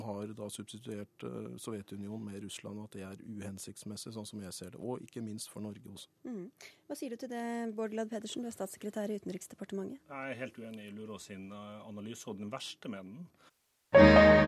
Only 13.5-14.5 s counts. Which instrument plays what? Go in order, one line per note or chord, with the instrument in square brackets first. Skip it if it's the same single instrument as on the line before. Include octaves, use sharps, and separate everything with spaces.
[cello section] D#2 D#3 G#3 D#4 [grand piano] C#5
[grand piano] D#5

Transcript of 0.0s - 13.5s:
har da substituert eh, Sovjetunionen med Russland, og at det er uhensiktsmessig, sånn som jeg ser det. Og ikke minst for Norge også. Mm. Hva sier du til det, Bård Glad Pedersen, du er statssekretær i Utenriksdepartementet. Jeg er helt uenig i Lurås sin eh, analyse. og Den verste med den